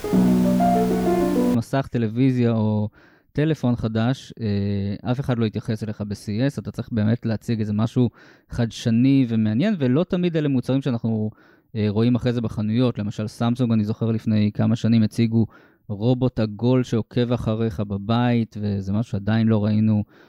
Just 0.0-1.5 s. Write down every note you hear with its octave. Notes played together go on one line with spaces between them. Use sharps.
G#4
B1 B2 F#3 F#4
D5
F5
A4
F#4
F4
D4
B3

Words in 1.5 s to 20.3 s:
מסך טלוויזיה או טלפון חדש, אה, אף אחד לא יתייחס אליך ב-CES, אתה צריך באמת להציג איזה משהו חדשני ומעניין, ולא תמיד אלה מוצרים שאנחנו אה, רואים אחרי זה בחנויות, למשל סמסונג, אני זוכר לפני כמה שנים הציגו רובוט עגול שעוקב אחריך בבית, וזה משהו שעדיין לא ראינו